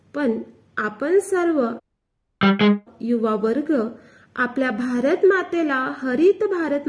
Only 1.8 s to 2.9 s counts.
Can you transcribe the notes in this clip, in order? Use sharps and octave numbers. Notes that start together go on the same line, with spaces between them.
G3
G#3